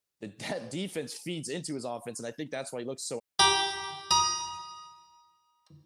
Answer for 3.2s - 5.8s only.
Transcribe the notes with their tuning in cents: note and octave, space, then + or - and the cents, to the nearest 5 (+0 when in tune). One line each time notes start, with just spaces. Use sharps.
G4 +0 A#5 +30 D6 +0
A#5 +35 D#6 +0